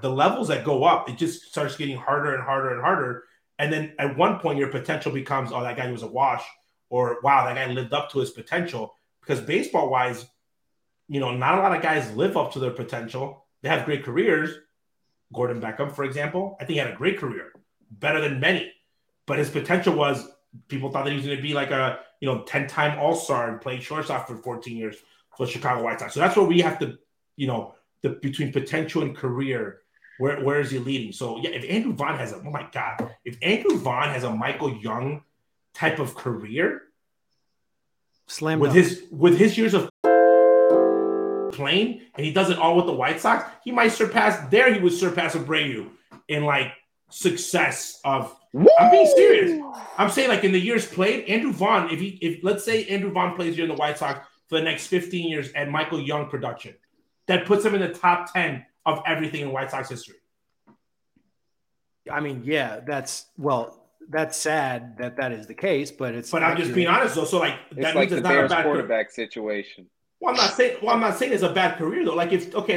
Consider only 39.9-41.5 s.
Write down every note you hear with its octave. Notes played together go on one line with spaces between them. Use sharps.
E4 A4 C5 F5
G3 B3 E4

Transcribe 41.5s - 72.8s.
playing, and he does it all with the White Sox, he might surpass. There, he would surpass Abreu in like success of. I'm being serious. I'm saying like in the years played, Andrew Vaughn. If he if let's say Andrew Vaughn plays here in the White Sox for the next 15 years at Michael Young production, that puts him in the top 10 of everything in White Sox history. I mean, yeah, that's well, that's sad that that is the case, but it's. But I'm just being honest though. So like It's that like means the it's not a bad quarterback situation. Well, I'm not saying. Well, I'm not saying it's a bad career though. Like if okay,